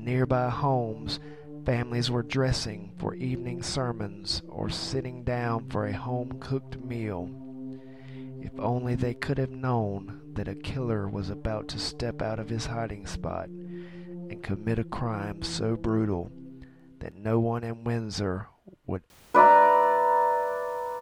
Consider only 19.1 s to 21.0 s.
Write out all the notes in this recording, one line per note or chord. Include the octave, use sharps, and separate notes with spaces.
B4 D5 E5 A#5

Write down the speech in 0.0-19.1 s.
nearby homes, Families were dressing for evening sermons or sitting down for a home cooked meal. If only they could have known that a killer was about to step out of his hiding spot and commit a crime so brutal that no one in Windsor would